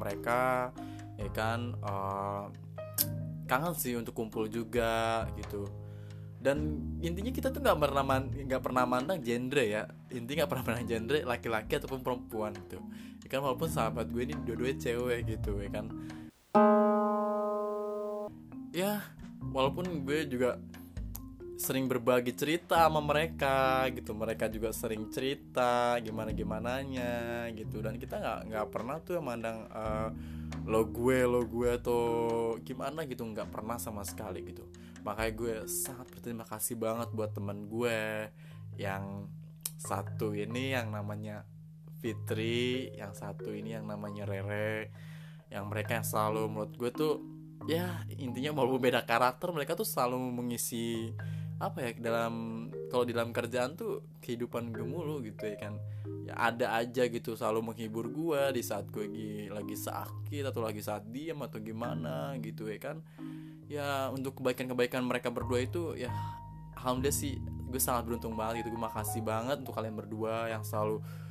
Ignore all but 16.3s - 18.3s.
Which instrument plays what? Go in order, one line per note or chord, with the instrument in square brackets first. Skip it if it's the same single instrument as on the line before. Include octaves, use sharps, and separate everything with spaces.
[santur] G#3 [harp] A3